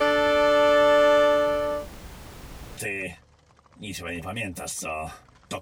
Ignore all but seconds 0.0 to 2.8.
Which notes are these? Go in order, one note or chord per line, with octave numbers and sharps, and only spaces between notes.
D4 A4 D5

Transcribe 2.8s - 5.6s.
ty nic chyba nie pamiętasz, co? To